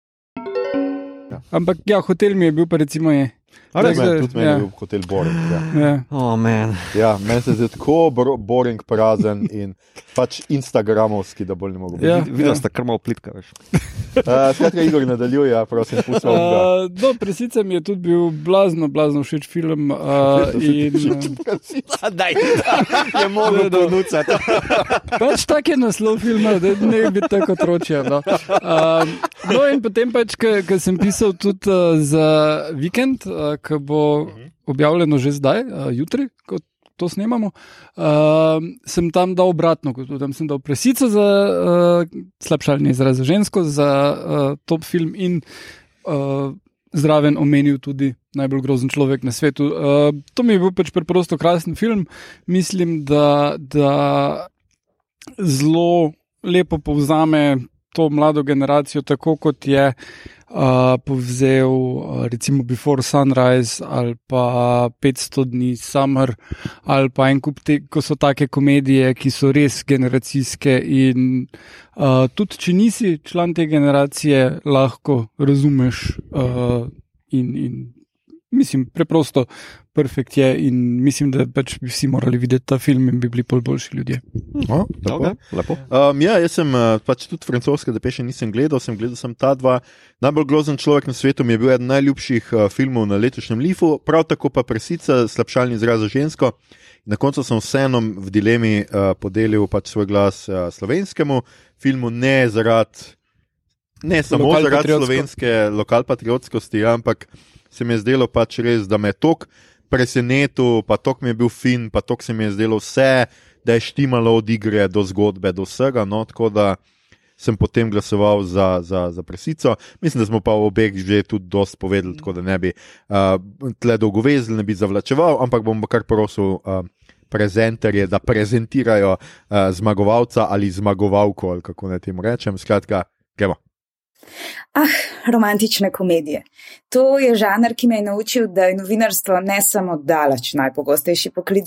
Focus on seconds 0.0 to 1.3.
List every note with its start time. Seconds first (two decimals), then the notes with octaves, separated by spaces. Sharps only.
0.37 B3
0.46 G4
0.55 B4
0.64 C#5
0.74 C#4